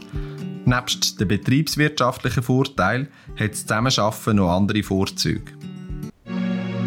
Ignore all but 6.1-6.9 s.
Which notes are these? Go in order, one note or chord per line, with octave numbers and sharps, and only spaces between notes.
A#2 F#3 A#3 C#5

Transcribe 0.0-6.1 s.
Nebst den betriebswirtschaftlichen Vorteilen hat das Zusammenarbeiten noch andere Vorzüge.